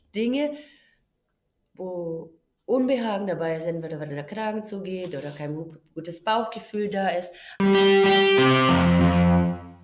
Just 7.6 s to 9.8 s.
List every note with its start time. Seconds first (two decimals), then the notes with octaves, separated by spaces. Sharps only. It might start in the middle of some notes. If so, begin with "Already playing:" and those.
Already playing: G3
7.75 G4
8.06 G4
8.38 C3
8.69 F2
9.01 F2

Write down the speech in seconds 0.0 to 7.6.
Dinge, wo Unbehagen dabei sind, wenn der Kragen zugeht oder kein gutes Bauchgefühl da ist,